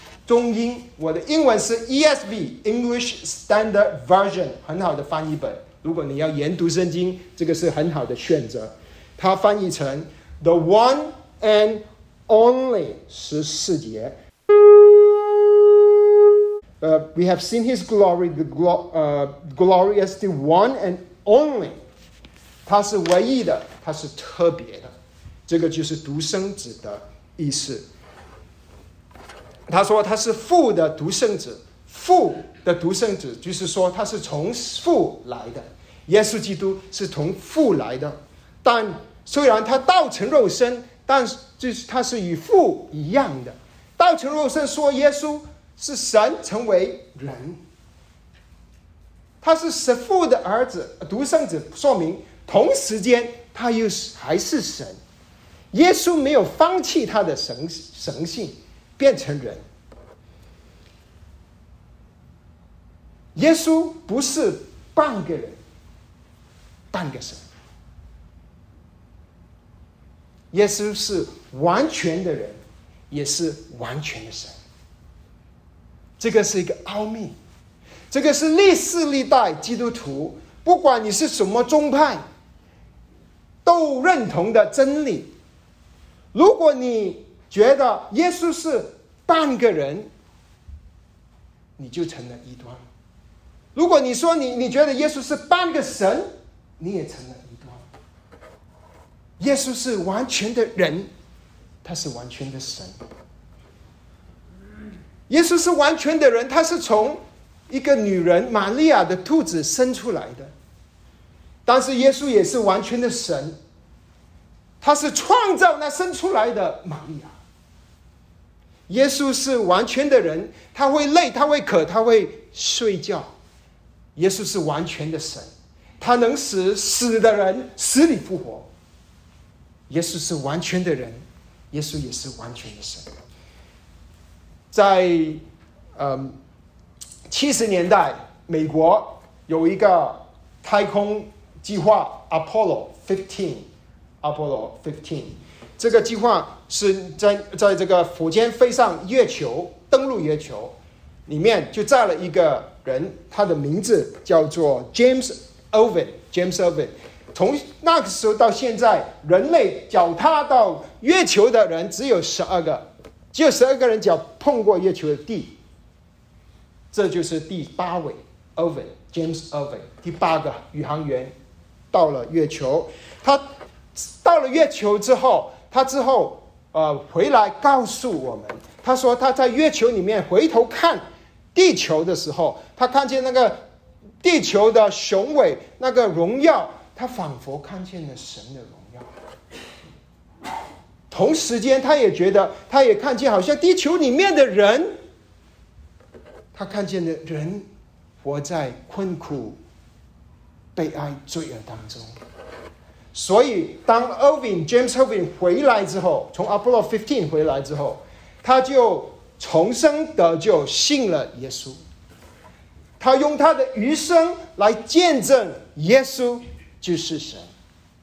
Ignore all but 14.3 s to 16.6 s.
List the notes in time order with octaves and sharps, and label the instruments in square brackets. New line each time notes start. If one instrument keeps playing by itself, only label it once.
[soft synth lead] G#4